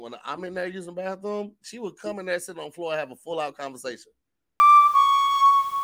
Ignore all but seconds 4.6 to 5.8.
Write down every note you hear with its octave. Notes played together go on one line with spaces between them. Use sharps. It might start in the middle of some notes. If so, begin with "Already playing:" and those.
Already playing: D6
C#6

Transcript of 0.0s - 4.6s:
when I'm in there using the bathroom, she would come in there, sit on the floor, have a full out conversation.